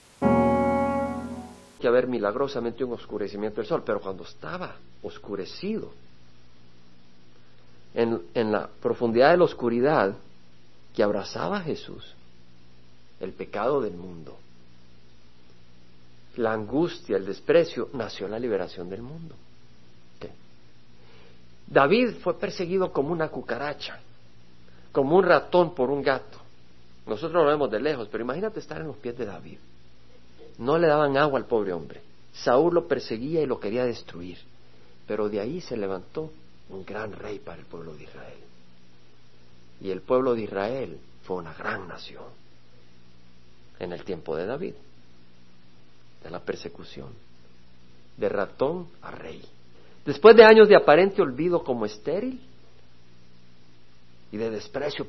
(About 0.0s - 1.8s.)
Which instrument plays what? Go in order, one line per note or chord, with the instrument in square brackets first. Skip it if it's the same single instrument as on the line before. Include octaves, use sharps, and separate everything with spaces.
[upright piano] E2 B2 F#3 A#3 [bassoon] C#4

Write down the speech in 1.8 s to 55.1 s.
que haber milagrosamente un oscurecimiento del sol, pero cuando estaba oscurecido, en, en la profundidad de la oscuridad que abrazaba a Jesús, el pecado del mundo, la angustia, el desprecio, nació la liberación del mundo. David fue perseguido como una cucaracha como un ratón por un gato. Nosotros lo vemos de lejos, pero imagínate estar en los pies de David. No le daban agua al pobre hombre. Saúl lo perseguía y lo quería destruir. Pero de ahí se levantó un gran rey para el pueblo de Israel. Y el pueblo de Israel fue una gran nación en el tiempo de David, de la persecución, de ratón a rey. Después de años de aparente olvido como estéril, y de desprecio